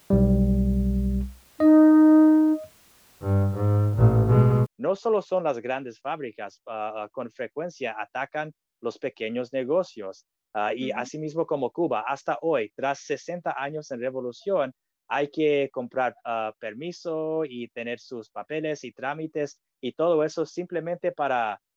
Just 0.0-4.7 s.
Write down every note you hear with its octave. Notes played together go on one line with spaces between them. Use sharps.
B1 G3
D#4 D#5
G2
G#2
A1 A#2
B2 G#3